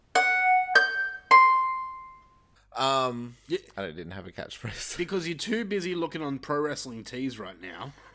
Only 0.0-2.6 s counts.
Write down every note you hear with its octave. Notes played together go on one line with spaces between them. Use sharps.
F#5
G6
C6